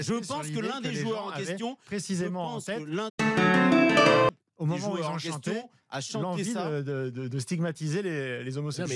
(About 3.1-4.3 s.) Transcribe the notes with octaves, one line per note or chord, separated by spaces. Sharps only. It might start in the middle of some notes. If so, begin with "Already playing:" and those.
A3
F#3
C4
E4
A3
D5
B2 C5